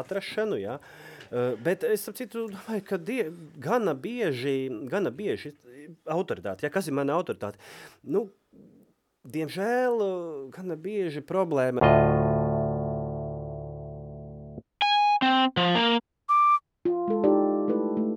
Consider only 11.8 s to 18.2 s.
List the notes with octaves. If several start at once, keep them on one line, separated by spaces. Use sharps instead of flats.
D2 A2 F4 D#5
G#5
C4
F3
A#3
D6
F4
G#3 A4
D#4 E4 G4 D5
A3 E4 A4 B4
A3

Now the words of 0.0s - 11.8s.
atrašanu, ja? Uh, bet es ap citu domāju, ka die, gana bieži, gana bieži autoritāte, ja? kas ir mana autoritāte? Nu, Diemžēl gan bieži problēma